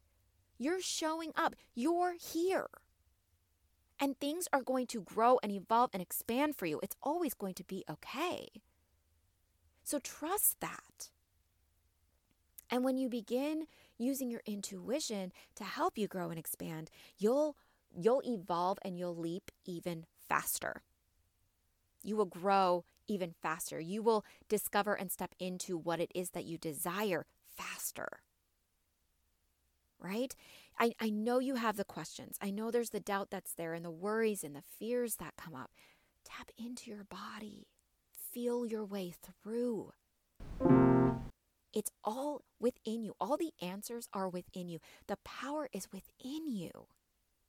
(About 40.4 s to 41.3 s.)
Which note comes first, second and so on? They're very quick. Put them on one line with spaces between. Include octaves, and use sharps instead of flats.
C4 F3 C3 A#3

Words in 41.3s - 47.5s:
It's all within you. All the answers are within you. The power is within you.